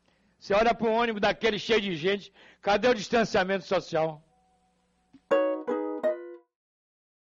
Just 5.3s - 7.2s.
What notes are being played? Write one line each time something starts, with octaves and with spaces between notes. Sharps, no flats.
D#4 F#4 B4 C#5
D#4 G#4 B4
F4 B4 D#5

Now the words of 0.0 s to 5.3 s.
Você olha para um ônibus daquele cheio de gente, cadê o distanciamento social?